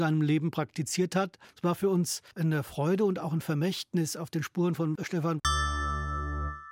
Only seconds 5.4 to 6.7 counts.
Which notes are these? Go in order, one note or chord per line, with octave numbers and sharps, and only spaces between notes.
D2 D6 E6 A6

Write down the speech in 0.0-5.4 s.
seinem Leben praktiziert hat. Es war für uns eine Freude und auch ein Vermächtnis, auf den Spuren von Stefan